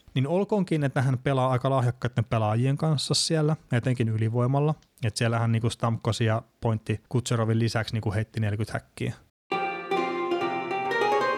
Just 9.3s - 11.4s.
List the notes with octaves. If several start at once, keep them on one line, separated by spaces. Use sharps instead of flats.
F3 G4
G4
C4 F4
F4
C3 G4
G4
C3
A#4
G#4
C#5
C5